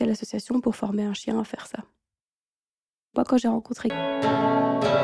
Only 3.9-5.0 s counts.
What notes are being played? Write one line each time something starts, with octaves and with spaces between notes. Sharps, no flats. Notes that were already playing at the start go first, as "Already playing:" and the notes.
Already playing: E3 A3 C#4 B4 C#5
B2 A3 C#4
C#3 G3 C#4 E5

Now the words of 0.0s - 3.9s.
l'association pour former un chien à faire ça. Moi, quand j'ai rencontré